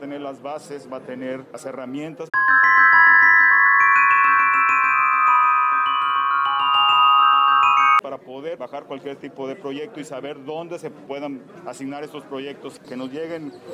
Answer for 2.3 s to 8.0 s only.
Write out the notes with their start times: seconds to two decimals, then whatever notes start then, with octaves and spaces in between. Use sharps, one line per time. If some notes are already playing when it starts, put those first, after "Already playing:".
2.34 C6 G#6
2.48 E6 G6 A6
2.63 C6 B6
2.77 E6 G6 G#6
2.93 B5 G#6
3.07 E6 G6 A6
3.22 B5 B6
3.37 E6 G6
3.51 C#6
3.66 F#6
3.80 C#6 D7
3.96 F#6 D#7
4.10 C#6 E7
4.24 E6 G6 E7
4.39 C#6 D7
4.54 E6 G6 E7
4.69 C6 D#7
4.83 D#6 G6 D7
4.98 C6
5.12 D#6 G6
5.27 B5 D#7
5.43 D6 G6
5.58 B5
5.72 D6 G6
5.86 C#6 F#7
6.01 F6 F#7
6.16 C#6
6.31 F6
6.45 G#5 F#7
6.59 B5 D#6 F7
6.74 G#5 F7
6.89 B5 D#6 E7
7.05 C#6
7.19 E6 G6
7.33 C#6
7.48 E6 G6
7.63 B5 D#7
7.77 D#6 G6 C#7